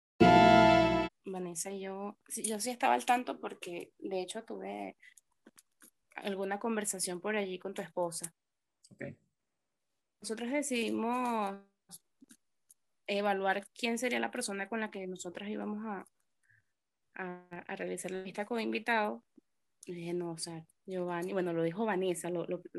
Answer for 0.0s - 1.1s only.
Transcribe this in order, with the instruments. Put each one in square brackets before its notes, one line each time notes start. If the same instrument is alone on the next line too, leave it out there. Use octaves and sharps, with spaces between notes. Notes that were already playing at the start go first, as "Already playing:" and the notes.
[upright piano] B1 [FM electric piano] F3 F#3 A3 [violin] E4 A4 [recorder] F5